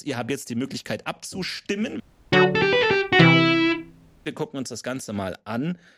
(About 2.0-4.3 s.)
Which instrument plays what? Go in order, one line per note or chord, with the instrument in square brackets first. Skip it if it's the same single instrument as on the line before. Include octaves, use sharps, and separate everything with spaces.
[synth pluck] D3 F#3 [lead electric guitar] F#4
[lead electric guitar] A4
G4
B4
A4
G4
F#4
[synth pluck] C3 E3 [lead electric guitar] E4